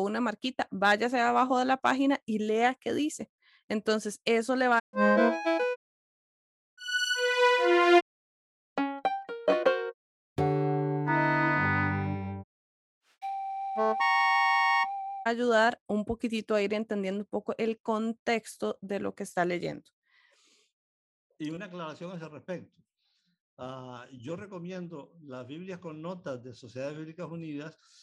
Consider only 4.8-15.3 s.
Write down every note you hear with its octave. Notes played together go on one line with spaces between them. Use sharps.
G#3 C5
A#3 E4 B4 C5
G#5
E4
B4
F#6
B4
F4
C#4
G5
A#4
F4 F#4 A4 B4 D#5
F#4 A#4 C5
D3 G4 C#5 F#5
B3 E4 D#5 A#5
G2 G3
G5
A3
A#5 C#6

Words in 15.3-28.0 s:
a ayudar un poquitito a ir entendiendo un poco el contexto de lo que está leyendo. Y una aclaración a ese respecto. Ah, yo recomiendo las Biblias con notas de Sociedades Bíblicas Unidas